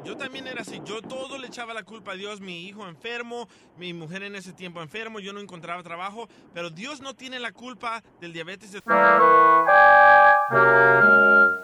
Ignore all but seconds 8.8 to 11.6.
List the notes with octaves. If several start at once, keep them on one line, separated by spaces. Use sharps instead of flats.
E3 G3 A3 A#3
E3 A#4 B4 C#6
D5 G5 G#5
F#2 C3 A#3
F#2 G#3 F6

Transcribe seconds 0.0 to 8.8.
así, yo también era así. Yo todo le echaba la culpa a Dios, mi hijo enfermo, mi mujer en ese tiempo enfermo, yo no encontraba trabajo, pero Dios no tiene la culpa del diabetes de